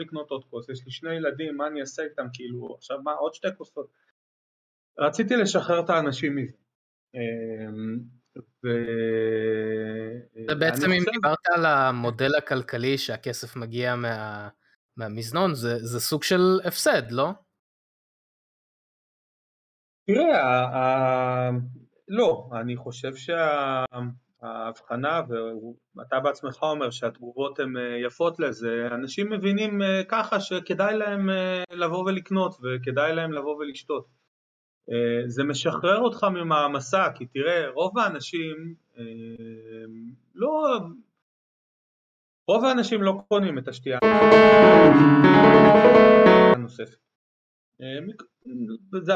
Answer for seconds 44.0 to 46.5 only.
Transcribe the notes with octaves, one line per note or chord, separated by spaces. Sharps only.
A3
G#3
A3
A3
G#3
G#3
F#3
E3
D3
C#3
D3
F#3
G#3
A3
A3
G#3
A3
B3
A3
F#3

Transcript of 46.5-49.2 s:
הנוספת. זה